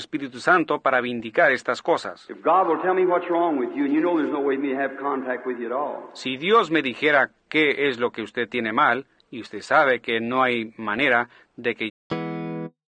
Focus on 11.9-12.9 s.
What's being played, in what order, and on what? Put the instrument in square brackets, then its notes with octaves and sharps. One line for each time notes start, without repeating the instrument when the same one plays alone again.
[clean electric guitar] E3 G#3 B3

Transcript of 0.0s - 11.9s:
Espíritu Santo para vindicar estas cosas. If God will tell me what's wrong with you, and you know there's no way me to have contact with you at all, Si Dios me dijera qué es lo que usted tiene mal, y usted sabe que no hay manera de que